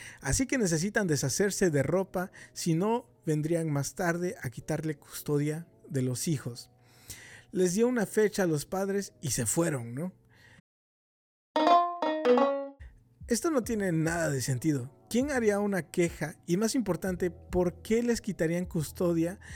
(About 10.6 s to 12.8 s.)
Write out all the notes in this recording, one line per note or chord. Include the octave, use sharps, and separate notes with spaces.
D#4
F4
D#4
B3
C#4